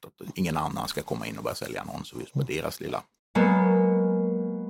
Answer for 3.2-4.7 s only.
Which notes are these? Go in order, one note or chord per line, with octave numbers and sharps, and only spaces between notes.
F#3 G#3 A#3 B3